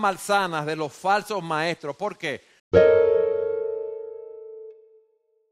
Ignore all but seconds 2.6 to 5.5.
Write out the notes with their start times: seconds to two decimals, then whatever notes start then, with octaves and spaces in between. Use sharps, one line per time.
2.73 A4 A#4 C#5 D#5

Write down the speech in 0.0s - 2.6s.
malsanas de los falsos maestros. ¿Por qué?